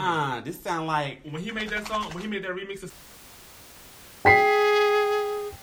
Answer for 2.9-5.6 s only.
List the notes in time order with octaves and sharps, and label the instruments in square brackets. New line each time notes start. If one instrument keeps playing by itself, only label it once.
[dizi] G#4 [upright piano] G5 B6 C7